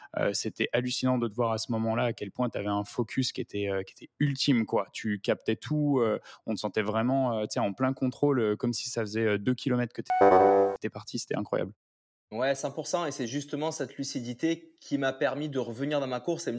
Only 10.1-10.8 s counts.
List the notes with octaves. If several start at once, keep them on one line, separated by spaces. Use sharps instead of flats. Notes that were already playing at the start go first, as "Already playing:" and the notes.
Already playing: F#5
G2
F#2
G2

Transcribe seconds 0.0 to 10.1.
C'était hallucinant de te voir à ce moment-là à quel point tu avais un focus qui était, qui était ultime. quoi. Tu captais tout, on te sentait vraiment en plein contrôle, comme si ça faisait deux kilomètres que tu